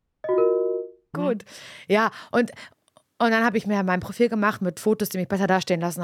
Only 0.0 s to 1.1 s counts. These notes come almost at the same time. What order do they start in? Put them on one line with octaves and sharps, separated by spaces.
D#5 F#4 F4 A#4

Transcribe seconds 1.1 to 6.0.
gut. Ja, und, und dann habe ich mir mein Profil gemacht mit Fotos, die mich besser dastehen lassen